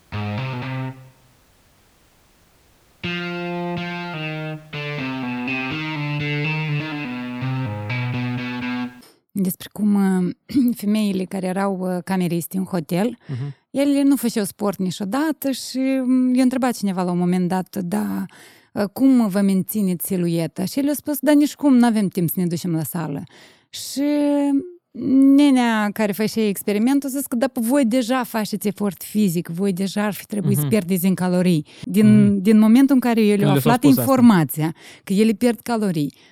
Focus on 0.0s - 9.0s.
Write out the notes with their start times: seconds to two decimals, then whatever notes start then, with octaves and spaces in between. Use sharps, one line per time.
0.13 G#2
0.38 C3
0.53 B2
0.62 C3
3.04 F3
3.77 F3
4.14 D#3
4.74 D3
4.99 C3
5.23 B2
5.47 C3
5.71 D#3
5.96 D3
6.20 D3
6.44 D#3
6.68 D3
6.80 D#3
6.92 D3
7.05 B2
7.41 C3
7.66 G#2
7.89 B2
8.14 B2
8.38 B2
8.62 B2